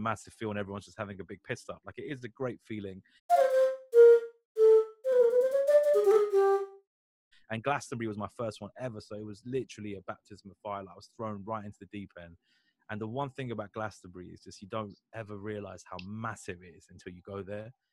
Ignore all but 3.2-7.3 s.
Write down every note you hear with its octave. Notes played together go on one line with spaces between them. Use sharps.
F5
C#5
C5
C5
A#4
A4
C5
B4
A#4
B4
C5
C#5
D5
D5
G#4
G4
A4
G#4
G4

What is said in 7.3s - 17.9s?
and glastonbury was my first one ever so it was literally a baptism of fire like i was thrown right into the deep end and the one thing about glastonbury is just you don't ever realize how massive it is until you go there